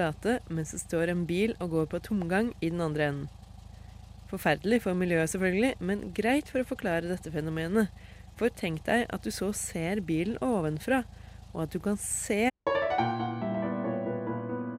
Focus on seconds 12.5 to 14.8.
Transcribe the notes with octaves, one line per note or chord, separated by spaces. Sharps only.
C#5
D5
E5
F#5
A#2 G5
A#2 F#5
G3 E5
E5
B3 D5
A#2 C#5
A#2 B4
A#2 B4
B3